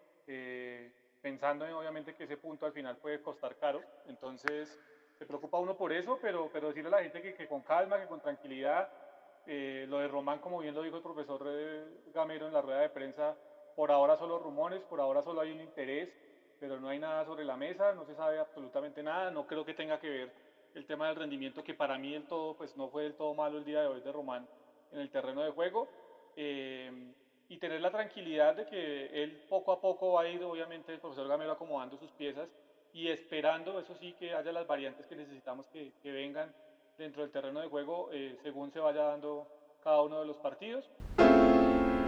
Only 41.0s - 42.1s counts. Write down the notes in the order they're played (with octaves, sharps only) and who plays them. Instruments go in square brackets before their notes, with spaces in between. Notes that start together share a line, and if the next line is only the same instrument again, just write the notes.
[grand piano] A3 C4 C#4 E4 F4 G#4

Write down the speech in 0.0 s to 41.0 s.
eh, pensando en, obviamente, que ese punto al final puede costar caro. Entonces, se preocupa uno por eso, pero, pero decirle a la gente que, que con calma, que con tranquilidad, eh, lo de Román, como bien lo dijo el profesor eh, Gamero en la rueda de prensa, por ahora solo rumores, por ahora solo hay un interés, pero no hay nada sobre la mesa, no se sabe absolutamente nada, no creo que tenga que ver el tema del rendimiento, que para mí del todo, pues no fue del todo malo el día de hoy de Román en el terreno de juego, eh, y tener la tranquilidad de que él poco a poco va a ir, obviamente, el profesor Gamero acomodando sus piezas y esperando, eso sí, que haya las variantes que necesitamos que, que vengan dentro del terreno de juego eh, según se vaya dando cada uno de los partidos.